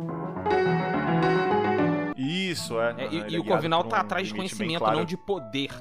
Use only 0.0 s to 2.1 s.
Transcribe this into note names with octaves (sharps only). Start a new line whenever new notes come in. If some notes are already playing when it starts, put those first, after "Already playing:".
Already playing: E3
C#2
F#3
F#2
G#4
F#3 F#4
E2
F#3
D2
E3
C#2 F#4
F#3
F#4
G#2 G#4
G#2 F#4
E2 D4
F#3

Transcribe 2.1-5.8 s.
Isso, é. É, e, e é o guiado Corvinal tá um atrás de conhecimento, claro. não de poder.